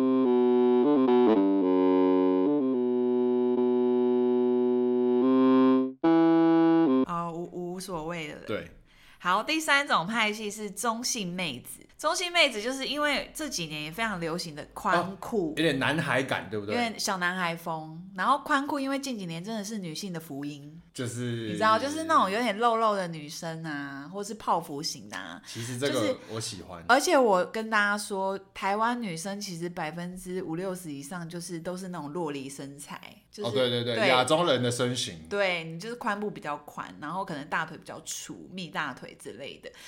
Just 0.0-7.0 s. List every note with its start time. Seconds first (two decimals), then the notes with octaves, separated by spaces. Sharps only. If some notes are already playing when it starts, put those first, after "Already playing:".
Already playing: C3
0.25 B2
0.84 D3
0.96 C3
1.08 B2
1.28 A2
1.35 G2
1.62 F#2
2.47 D3
2.60 C3
2.74 B2
3.57 B2
5.22 C3
6.04 E3
6.87 C3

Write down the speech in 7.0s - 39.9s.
哦，无无所谓的。对。好，第三种派系是中性妹子。中性妹子就是因为这几年也非常流行的宽裤，有点男孩感，对不对？有点小男孩风。然后宽裤，因为近几年真的是女性的福音，就是你知道，就是那种有点肉肉的女生啊，或是泡芙型的啊。其实这个我喜欢。而且我跟大家说，台湾女生其实百分之五六十以上就是都是那种洛梨身材，就是、哦对对对，亚洲人的身形。对，你就是髋部比较宽，然后可能大腿比较粗，蜜大腿之类的。